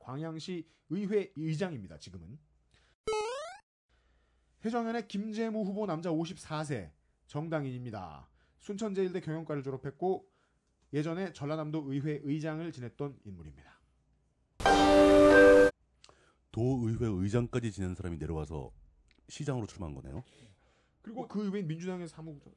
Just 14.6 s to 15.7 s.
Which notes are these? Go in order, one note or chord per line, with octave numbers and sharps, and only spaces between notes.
G3 C4 D4 A#4 G5
D#4 G4 B4 C5